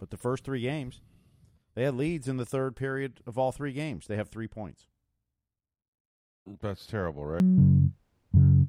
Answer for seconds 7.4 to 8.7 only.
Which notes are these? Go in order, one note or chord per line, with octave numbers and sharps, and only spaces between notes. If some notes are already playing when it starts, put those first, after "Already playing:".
Already playing: F#3
F#2 C#3
F#2 C#3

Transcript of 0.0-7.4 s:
But the first three games, they had leads in the third period of all three games. They have three points. That's terrible, right?